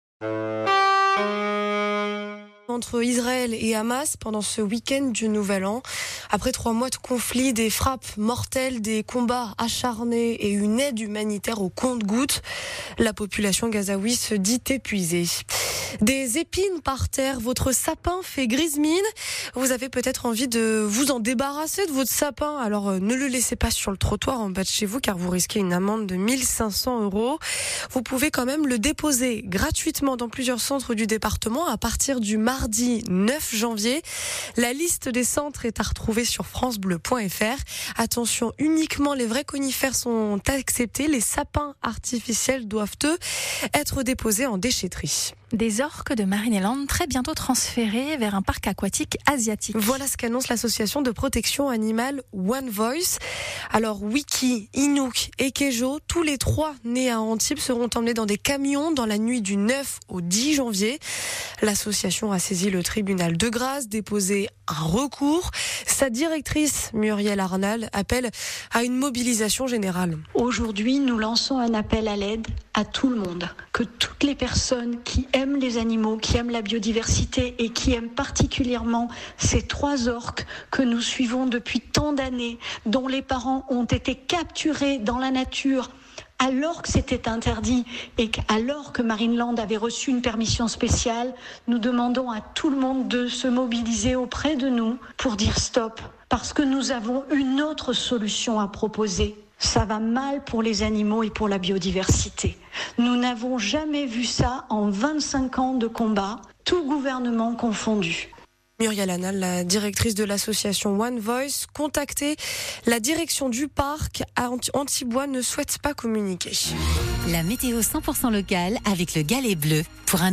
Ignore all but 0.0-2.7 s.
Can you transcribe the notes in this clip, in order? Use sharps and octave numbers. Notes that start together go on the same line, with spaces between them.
A2
G4
G#3